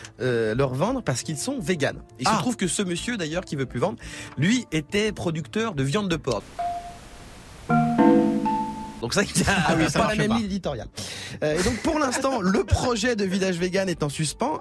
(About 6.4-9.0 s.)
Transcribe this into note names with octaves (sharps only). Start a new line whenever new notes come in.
F5
D#3 A#3
G#3 A3 C#4 D4 E4 B4
A5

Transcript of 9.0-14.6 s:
Donc ça, il a Ah oui, ça pas la même ligne éditoriale. Euh, et donc pour l'instant, le projet de village vegan est en suspens.